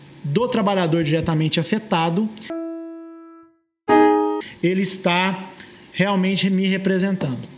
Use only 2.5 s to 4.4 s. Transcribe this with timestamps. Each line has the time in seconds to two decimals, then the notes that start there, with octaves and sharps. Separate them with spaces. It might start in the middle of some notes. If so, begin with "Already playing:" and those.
Already playing: E4
3.88 D#4 G#4